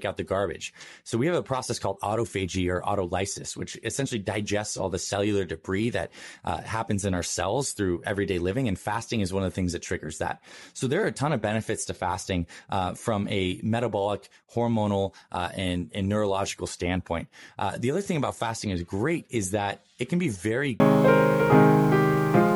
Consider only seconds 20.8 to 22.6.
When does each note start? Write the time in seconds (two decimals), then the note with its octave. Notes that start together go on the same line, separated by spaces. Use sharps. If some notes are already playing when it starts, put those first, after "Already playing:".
Already playing: C3 D#3 G#3 C#5
21.04 C5
21.08 A#4
21.39 A#4
21.50 C3 D#3 G#3 G#4
21.92 G4
22.34 F3 G#3 F4